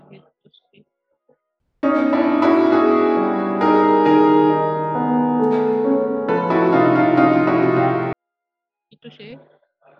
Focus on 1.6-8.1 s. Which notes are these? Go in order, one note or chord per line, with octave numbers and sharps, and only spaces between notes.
B3 C#4 D#4
D4 E4
D#4
E4 F#4
B3 F#4 G#4
G3
D#4 G#4 A#4
D#3 G#4 A#4
D#4
B3
A3
C#4
F3 A4 B4
E4 F#4
C3 D#4 F4
D#4 F4
F3 D#4 F4
E4 F#4
C3
F4 G4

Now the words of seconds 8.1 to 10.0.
Itu sih.